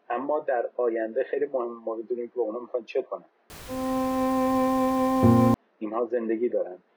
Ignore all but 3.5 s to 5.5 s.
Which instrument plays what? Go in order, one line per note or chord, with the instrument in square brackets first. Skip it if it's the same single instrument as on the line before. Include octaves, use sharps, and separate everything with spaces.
[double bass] C4
[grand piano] A#2